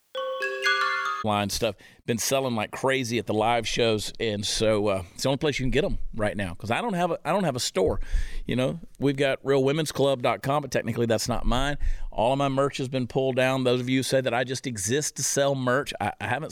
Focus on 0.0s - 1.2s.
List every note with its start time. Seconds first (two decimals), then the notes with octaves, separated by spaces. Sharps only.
0.15 C5 C#6
0.40 G4 G#6 E7
0.62 D6 F#6 G#6 C7 D#7 F7
0.81 C#6 F6 A6
1.05 D#6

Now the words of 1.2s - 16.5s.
line stuff, been selling like crazy at the live shows, and so uh, it's the only place you can get them right now. Because I don't have a I don't have a store. You know, we've got realwomensclub.com, but technically that's not mine. All of my merch has been pulled down. Those of you who say that I just exist to sell merch, I, I haven't